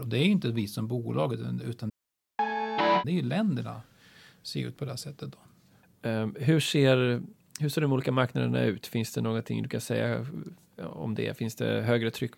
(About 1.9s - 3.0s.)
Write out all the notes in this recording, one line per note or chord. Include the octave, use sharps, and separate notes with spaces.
A3 G#5
F#3 D4 E4 B5